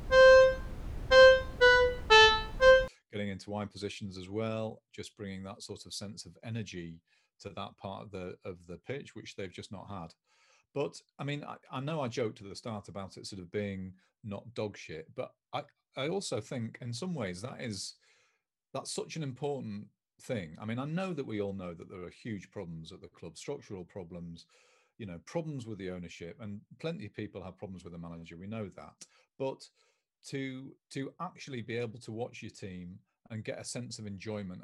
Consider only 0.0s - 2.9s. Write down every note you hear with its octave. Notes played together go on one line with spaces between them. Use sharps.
C5
C5
B4
A4
C5